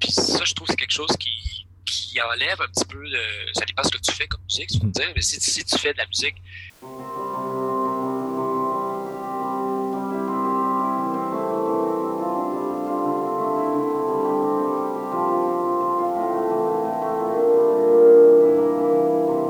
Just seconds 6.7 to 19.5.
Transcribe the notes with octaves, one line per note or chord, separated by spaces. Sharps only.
C3
C4
G3
C3
C3
C4
C3
G3
E3
C3
C3
G3
G3
G4
C4
G3
G3
G4
G3
E4
C4
G4
G3
E4
E3
C4
A3
E3
E3
C4
G3
F4
D4
G3
G3
F4
D3
C4
A3
E4
D3
C4
G3
G4
C4
G3
G3
G4
F3
F4
C4
F3
F3
F4
A2
A3
E3
A2
A2
A3
A#2
D4
G3
A#2
A#2
D4
E3
E4
A#3
E3
E3
E4
C3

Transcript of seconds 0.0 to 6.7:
Puis ça, je trouve que c'est quelque chose qui, enlève un petit peu de... Ça dépend ce que tu fais comme musique, tu peux me dire, mais si, tu fais de la musique